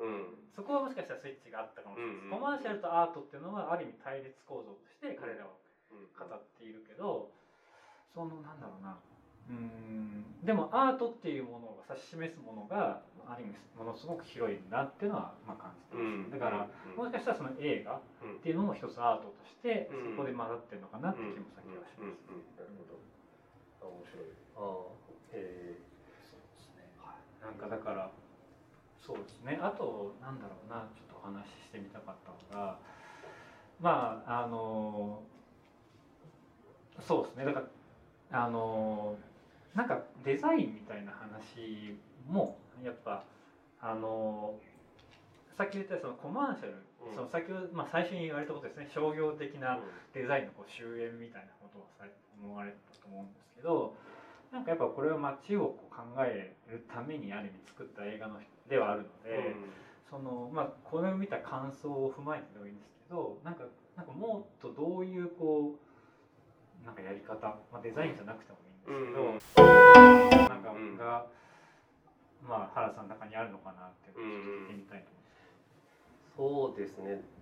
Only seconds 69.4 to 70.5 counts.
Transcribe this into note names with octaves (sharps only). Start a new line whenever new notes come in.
D3 F3 B4
B3 D4
C4 E4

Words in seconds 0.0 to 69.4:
うん。そこはもしかしたらスイッチがあったかもしれない。です、うんコマーシャルとアートっていうのはある意味対立構造として彼らはうん。語っているけどそのなんだろうなうん。でもアートっていうものが指し示すものがある意味ものすごく広いんだっていうのはまあ感じてます、うん。だから、うん。もしかしたらその映画うん。っていうのも一つアートとしてうん。そこで混ざってるのかなって気も先はします、うん。うん。うん。なるほど。あ面白い。ああへそうですね、はい、なんかだからそうですね。あとなんだろうな。ちょっとお話ししてみたかったのがまああのそうですね。だからあのなんかデザインみたいな話もやっぱあのさっき言ったそのコマーシャル、うん。その先ほど、まあ、最初に言われたことですね。商業的えなデザインのこう終焉みたいなことをさ思われたと思うんですけどなんかやっぱこれは街をこう考えるためにある意味作った映画のではあるので、そのまあこれを見た感想を踏まえてでもいいんですけどなんかなんかもっとどういうこうなんかやり方、まあ、デザインじゃなくてもいいんですけど、うん。